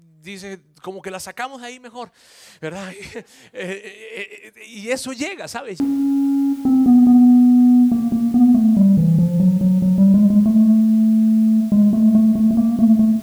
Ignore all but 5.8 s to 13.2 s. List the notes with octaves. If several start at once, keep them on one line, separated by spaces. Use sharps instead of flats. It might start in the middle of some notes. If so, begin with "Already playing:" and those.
Already playing: C#4
C4
B3
B3
A#3
A#3
B3
A3
G3
E3
F3
F#3
F#3
F#3
G3
G#3
G#3
A3
G#3
A3
A3
A3
A3
A#3
A3
A3